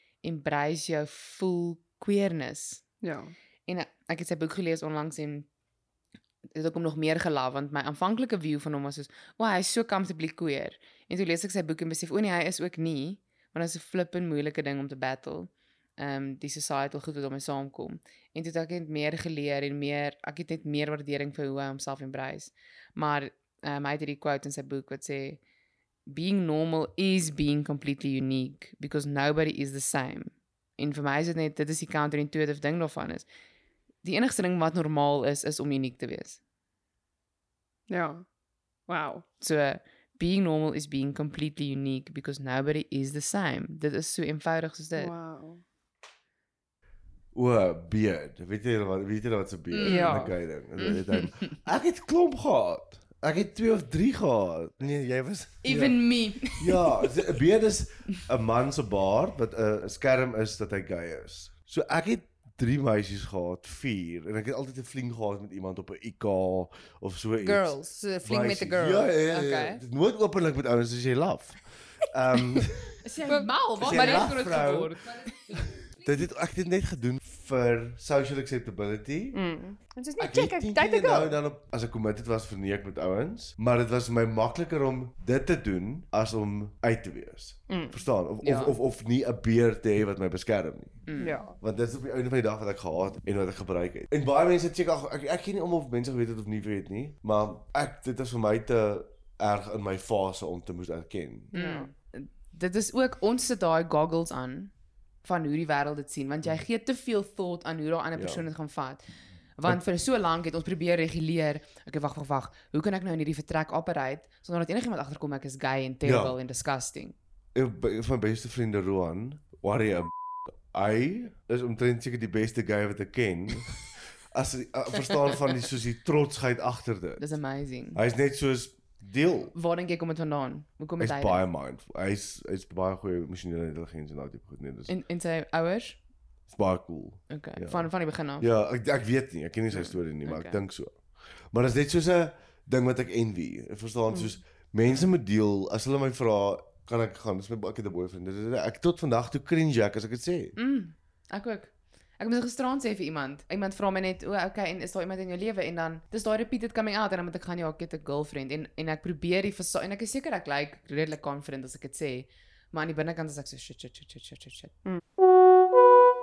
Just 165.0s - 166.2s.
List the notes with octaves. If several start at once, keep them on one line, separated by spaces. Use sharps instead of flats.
F#4
B4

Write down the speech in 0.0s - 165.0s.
embrace jou full queerness. Ja. En ek het sy boek gelees onlangs en het ook hom nog meer gelief want my aanvanklike view van hom was soos, "Wow, hy's so comfortably queer." En toe lees ek sy boek en besef, "O nee, hy is ook nie." Want dit is 'n flippin moeilike ding om te battle. Ehm um, die societal goed wat om mee saamkom. En toe het ek net meer geleer en meer ek het net meer waardering vir hoe hy homself embrace. Maar ehm um, hy het hierdie quote in sy boek wat sê being normal is being completely unique because nobody is the same. En vir my is dit net dit is die counterintuitive ding daarvan is. Die enigste ding wat normaal is is om uniek te wees. Ja. Wow. So being normal is being completely unique because nobody is the same. Dit is so eenvoudig soos dit. Wow. O, beard. Weet jy wat weet jy wat 'n beard Ja. in 'n gay ding? En dit hy- Ek het klomp gehad. Ek het 2 of 3 gehad. Nee, jy was Even me. Ja, 'n beard is 'n man se baard wat 'n skerm is dat hy gay is. So ek het 3 meisies gehad, 4 en ek het altyd 'n fling gehad met iemand op 'n IK of so iets. Girls, so fling met 'n girl. Ja, ja, ja. Okay. Dit moet openlik met ouens as jy laf. Ehm Is jy mal? Jy Maar jy groot geword. dit het ek dit net gedoen vir social acceptability. Mm. Dit is Ek net check ek nie tyd te nou go. dan op as ek committed was vir neek met ouens, maar dit was vir my makliker om dit te doen as om uit te wees. Mm. Verstaan? Of, Ja. of of of nie 'n beer te hê wat my beskerm nie. Ja. Want dit is op die einde van die dag wat ek gehad het en wat ek gebruik het. En baie mense check ag ek ek ken nie om of mense geweet het of nie weet nie, maar ek dit is vir my te erg in my fase om te moes erken. Ja. Dit is ook ons sit daai goggles aan van hoe die wêreld dit sien want jy gee te veel thought aan hoe daai ander Ja. persoon dit gaan vat. Want vir so lank het ons probeer reguleer. Okay, wag, wag, wag. Hoe kan ek nou in hierdie vertrek operate sonder dat enigiemand agterkom ek is gay en terrible Ja. en disgusting? Een by- van my beste vriende Roan, warrior hy is omtrent seker die beste guy wat ek ken. As uh, verstaan van die soos die trotsheid agter dit. Dis amazing. Hy's net soos deel. Waar dink jy kom dit vandaan? Hoe kom Hy's dit uit? baie mindful. Hy's hy's baie goeie emosionele intelligensie en daai tipe goed nee, dis En en sy ouers? is baie cool. Okay. Ja. Van van die begin af. Ja, ek ek weet nie, ek ken nie sy storie nie, maar Okay. ek dink so. Maar dit is net soos 'n ding wat ek envy. Ek verstaan soos mense moet deel as hulle my vra kan ek gaan dis my ek het 'n boyfriend. Ek tot vandag toe cringe ek as ek dit sê. Mm, ek ook. Ek moet gisterand sê vir iemand. Iemand vra my net, "O, okay, en is daar iemand in jou lewe?" En dan dis daai repeated coming out en dan moet ek gaan ja, ek het 'n girlfriend en en ek probeer die versa en ek is seker ek lyk like, redelik confident as ek dit sê. Maar aan die binnekant is ek so shit shit shit shit shit shit. shit.